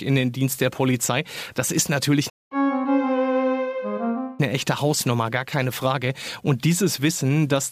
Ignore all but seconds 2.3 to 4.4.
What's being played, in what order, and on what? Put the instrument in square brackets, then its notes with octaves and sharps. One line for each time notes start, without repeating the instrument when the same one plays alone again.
[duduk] C#4 [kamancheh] C#5
[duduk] C4
[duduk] C#4 [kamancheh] C5
[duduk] C4
G#3
A#3
C4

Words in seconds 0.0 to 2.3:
in den Dienst der Polizei. Das ist natürlich